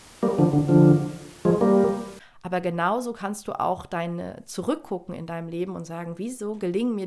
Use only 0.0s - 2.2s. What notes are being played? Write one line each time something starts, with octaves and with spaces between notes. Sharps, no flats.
G3 A#3
D3 F3
D3
D3 F3
F3 G#3
G3 A#3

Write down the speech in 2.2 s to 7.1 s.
Aber genauso kannst du auch deine zurückgucken in deinem Leben und sagen, wieso gelingen mir